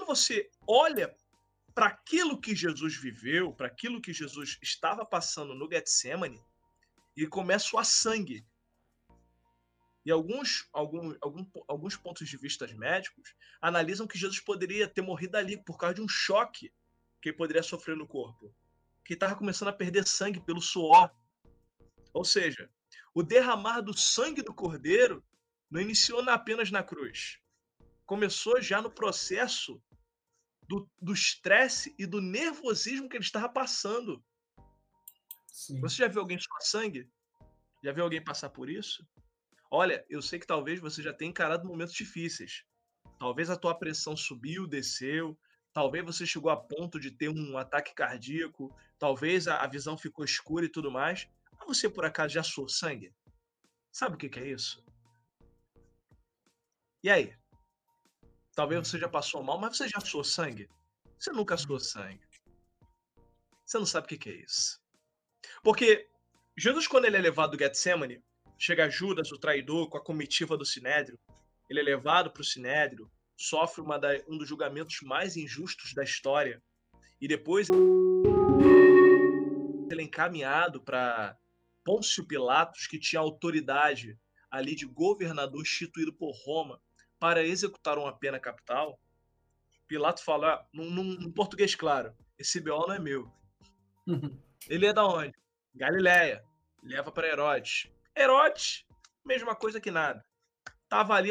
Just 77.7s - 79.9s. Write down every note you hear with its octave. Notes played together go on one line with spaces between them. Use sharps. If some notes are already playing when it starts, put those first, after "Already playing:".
Already playing: F#4
G#4
G4
C#4
D4 F#4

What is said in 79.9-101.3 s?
ele é encaminhado para Pôncio Pilatos, que tinha autoridade ali de governador instituído por Roma para executar uma pena capital. Pilato fala, ah, num, num, português claro, esse BO não é meu. ele é da onde? Galileia leva para Herodes. Herodes, mesma coisa que nada. Tava ali